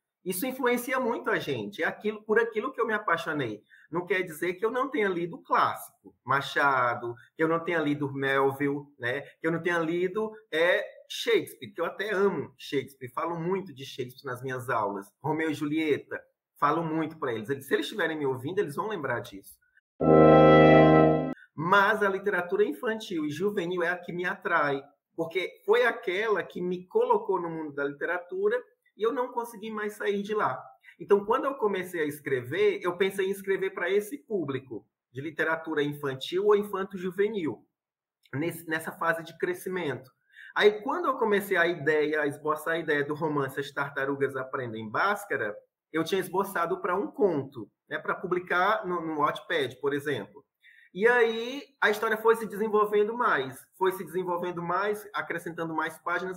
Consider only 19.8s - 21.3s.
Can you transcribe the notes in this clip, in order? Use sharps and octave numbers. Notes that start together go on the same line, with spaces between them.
D#2 C4 E5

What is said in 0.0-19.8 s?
isso influencia muito a gente. É aquilo, por aquilo que eu me apaixonei. Não quer dizer que eu não tenha lido clássico, Machado, que eu não tenha lido Melville, né? que eu não tenha lido é, Shakespeare, que eu até amo Shakespeare, falo muito de Shakespeare nas minhas aulas. Romeu e Julieta, falo muito para eles. Se eles estiverem me ouvindo, eles vão lembrar disso.